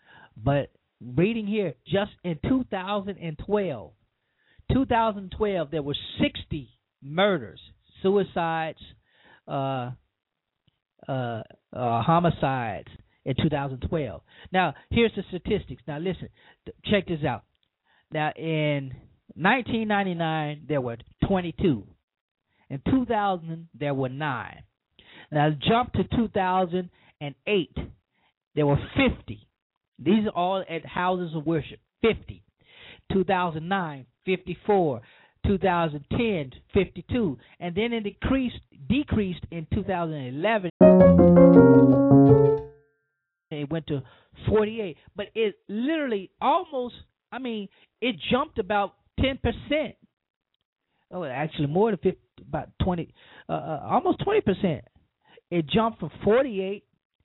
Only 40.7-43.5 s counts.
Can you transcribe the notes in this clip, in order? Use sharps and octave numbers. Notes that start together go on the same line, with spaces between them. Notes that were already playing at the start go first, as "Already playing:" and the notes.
F#3 D#5
F2 C#5
F3 C5
C#4 C5
C3 A#4
C#4
C#4
C#3
C#3 A4